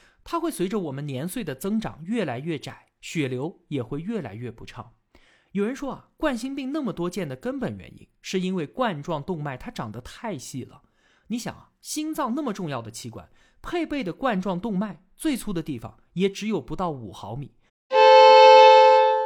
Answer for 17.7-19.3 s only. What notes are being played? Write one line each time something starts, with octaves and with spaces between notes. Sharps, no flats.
A4 C5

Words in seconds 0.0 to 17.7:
它会随着我们年岁的增长越来越窄，血流也会越来越不畅。有人说啊，冠心病那么多见的根本原因，是因为冠状动脉它长得太细了。你想啊，心脏那么重要的器官，配备的冠状动脉最粗的地方也只有不到五毫米，